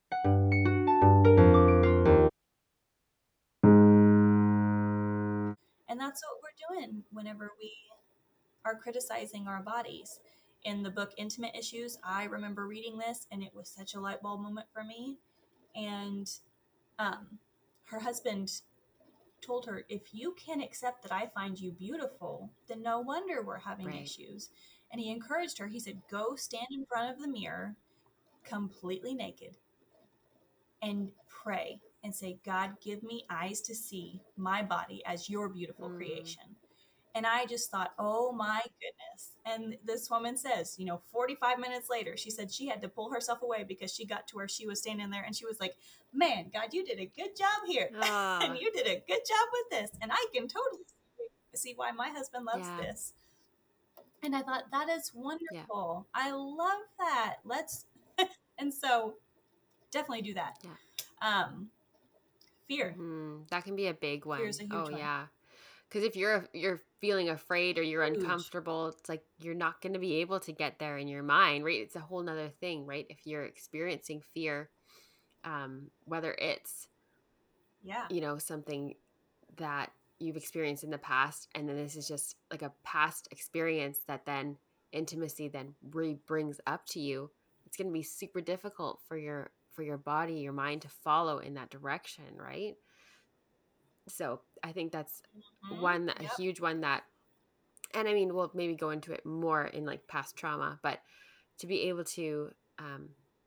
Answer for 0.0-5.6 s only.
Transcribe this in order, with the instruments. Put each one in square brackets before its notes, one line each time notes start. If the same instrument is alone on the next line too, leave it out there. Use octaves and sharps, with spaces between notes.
[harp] F#5
G2
C#7
F#4
A5
G2
A#4
F2
D6
D7
F4
D#2
[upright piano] G#2 G#3